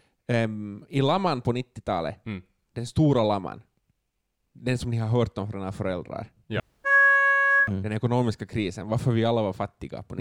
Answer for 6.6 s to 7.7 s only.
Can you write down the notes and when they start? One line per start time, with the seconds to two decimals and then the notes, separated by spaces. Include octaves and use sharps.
6.85 C#5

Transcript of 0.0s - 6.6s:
ehm, i laman på 90-talet, Mm. Den stora laman, den som ni har hört om från era föräldrar, Ja.